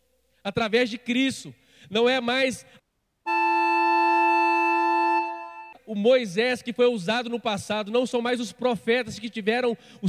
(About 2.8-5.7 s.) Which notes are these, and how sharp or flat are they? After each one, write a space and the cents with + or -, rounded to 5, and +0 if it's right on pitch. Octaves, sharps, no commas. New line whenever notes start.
E4 +45 A5 +0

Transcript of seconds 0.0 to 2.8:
através de Cristo. Não é mais